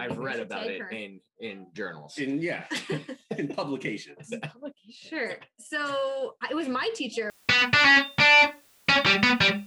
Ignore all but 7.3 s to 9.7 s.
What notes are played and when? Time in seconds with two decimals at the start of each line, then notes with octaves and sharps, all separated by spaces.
7.50 B3
7.73 D4
7.85 C#4
8.19 D4
8.89 C#4
9.06 G3
9.23 B3
9.41 G3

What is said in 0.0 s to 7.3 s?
I've We read about it her. in in journals. In yeah, in publications. Sure. So it was my teacher.